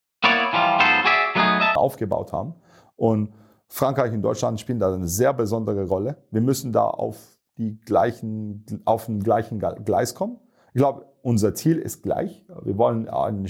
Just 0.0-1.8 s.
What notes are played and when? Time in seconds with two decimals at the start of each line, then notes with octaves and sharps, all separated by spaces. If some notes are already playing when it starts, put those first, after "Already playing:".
0.24 A#3 B3 E4 C#5 D5
0.53 E3 F3 G3 F4
0.79 G#2 F#3 B3 F4 A4 C5
1.05 F#4 G#4 D5 E5
1.35 F#3 A3 B3 D4 D#4 G#4
1.60 D#5 E5 A5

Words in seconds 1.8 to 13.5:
aufgebaut haben. Und Frankreich und Deutschland spielen da eine sehr besondere Rolle. Wir müssen da auf die gleichen, auf den gleichen Gleis kommen. Ich glaube, unser Ziel ist gleich. Wir wollen eine